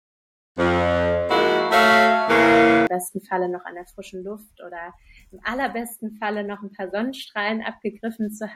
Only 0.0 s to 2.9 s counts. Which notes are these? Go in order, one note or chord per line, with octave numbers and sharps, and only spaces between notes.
F2
F3 G#3 A#3 E4 F#4
A3 F#4 C#5 E5 F5
E2 C#3 E3 A#3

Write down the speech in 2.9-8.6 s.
besten Falle noch an der frischen Luft oder im allerbesten Falle noch ein paar Sonnenstrahlen abgegriffen zu